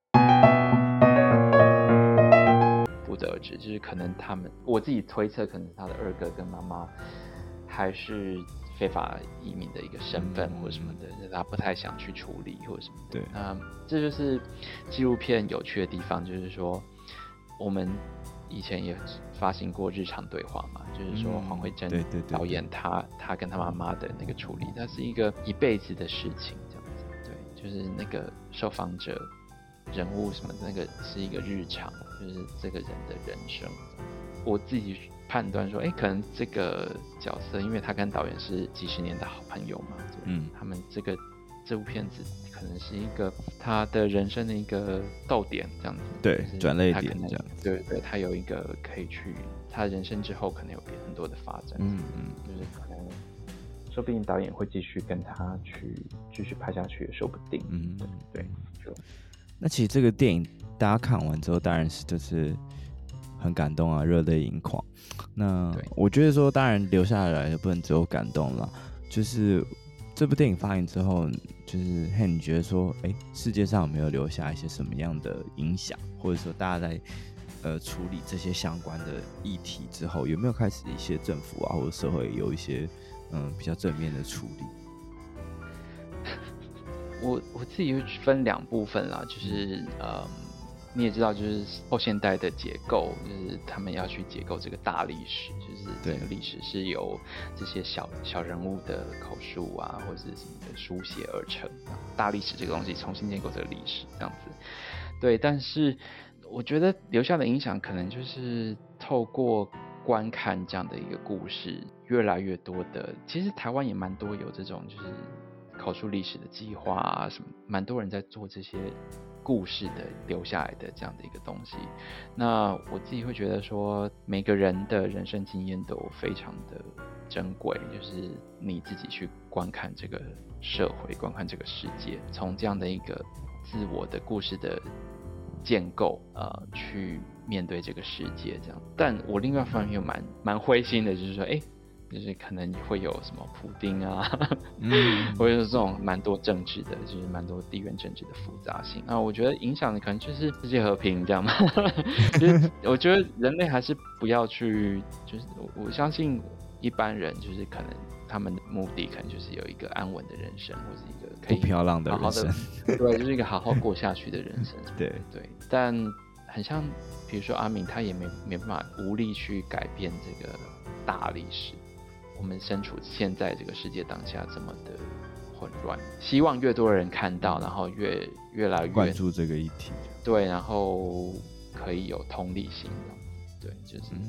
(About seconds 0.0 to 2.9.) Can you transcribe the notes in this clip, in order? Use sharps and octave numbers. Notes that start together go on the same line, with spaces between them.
B2 G#5
G5
B2 E5
B2
B2 D#5
C#5
A#2
C#5
A#2 D#5
A#2
A#2 D#5
E5
A#2 G5
G#5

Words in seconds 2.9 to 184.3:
不得而知。就是可能他们，我自己推测，可能他的二哥跟妈妈还是非法移民的一个身份或什么的，嗯、他不太想去处理或什么的。对，那这就是纪录片有趣的地方，就是说我们以前也发行过日常对话嘛，就是说黄慧珍导演他他跟他妈妈的那个处理，那是一个一辈子的事情，就是那个受访者人物什么的那个是一个日常，就是这个人的人生，我自己判断说，哎，可能这个角色，因为他跟导演是几十年的好朋友嘛，嗯，他们这个。这部片子可能是一个他的人生的一个逗点，这样子，对，转捩点这样子，对对，他有一个可以去他人生之后可能有别很多的发展，嗯嗯，就是可能说不定导演会继续跟他去继续拍下去也说不定，嗯对，对，就那其实这个电影大家看完之后当然是就是很感动啊，热泪盈眶。那我觉得说当然留下来也不能只有感动了，就是。这部电影发行之后，就是嘿，你觉得说，哎，世界上有没有留下一些什么样的影响，或者说大家在呃处理这些相关的议题之后，有没有开始一些政府啊或者社会有一些嗯比较正面的处理？我我自己会分两部分啦，就是嗯。你也知道，就是后现代的结构，就是他们要去结构这个大历史，就是这个历史是由这些小小人物的口述啊，或者是什么的书写而成。大历史这个东西重新建构这个历史，这样子。对，但是我觉得留下的影响，可能就是透过观看这样的一个故事，越来越多的，其实台湾也蛮多有这种就是考述历史的计划啊，什么蛮多人在做这些。故事的留下来的这样的一个东西，那我自己会觉得说，每个人的人生经验都非常的珍贵，就是你自己去观看这个社会，观看这个世界，从这样的一个自我的故事的建构，呃，去面对这个世界这样。但我另外一方面又蛮蛮灰心的，就是说，哎。就是可能会有什么普丁啊，嗯， 或者是这种蛮多政治的，就是蛮多地缘政治的复杂性啊。我觉得影响的可能就是世界和平这样嘛。就是我觉得人类还是不要去，就是我我相信一般人就是可能他们的目的可能就是有一个安稳的人生，或者一个可以不飘浪的人生，对，就是一个好好过下去的人生。对对，但很像，比如说阿敏，他也没没办法无力去改变这个大历史。我们身处现在这个世界当下这么的混乱，希望越多人看到，然后越越来越关注这个议题，对，然后可以有同理心的，对，就是